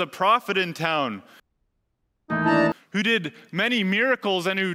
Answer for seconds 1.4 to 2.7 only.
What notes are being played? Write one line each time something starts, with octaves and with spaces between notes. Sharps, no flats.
D#2 A2 E3 D#4
D4 E4 A5 A#5